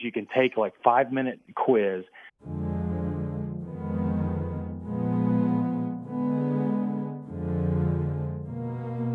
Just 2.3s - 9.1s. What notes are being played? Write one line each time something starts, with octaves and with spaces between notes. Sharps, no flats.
F2 D3 F3 G#3
F2 D#3 G#3 B3
A#2 F3 G#3 B3
D3 G#3 B3
F2 D3 F3 G#3
B2 A#3